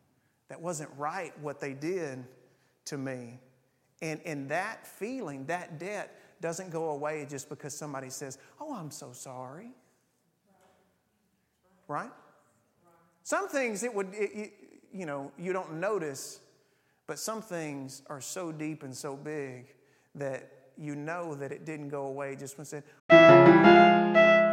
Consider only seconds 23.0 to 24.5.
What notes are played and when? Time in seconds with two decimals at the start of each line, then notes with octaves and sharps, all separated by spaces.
23.11 E3 E5
23.28 C#3 F3
23.46 E3 G3
23.64 F3 G#3 F5
24.15 E5